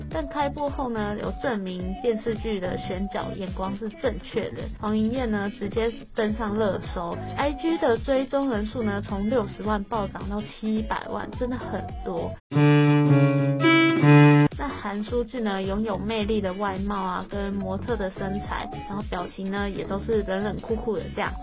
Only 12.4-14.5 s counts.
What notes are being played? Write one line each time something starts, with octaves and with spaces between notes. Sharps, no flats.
D3
C#3
E4
D3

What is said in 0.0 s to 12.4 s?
但开播后呢，有证明电视剧的选角眼光是正确的。黄莹燕呢，直接登上热搜，IG 的追踪人数呢，从六十万暴涨到七百万，真的很多。